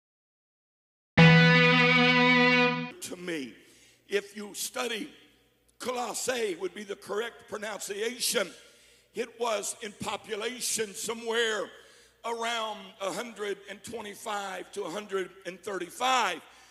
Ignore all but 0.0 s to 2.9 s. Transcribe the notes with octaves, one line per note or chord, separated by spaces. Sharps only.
E3 B3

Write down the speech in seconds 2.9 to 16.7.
to me. If you study Colossae would be the correct pronunciation. It was in population somewhere around 125 to 135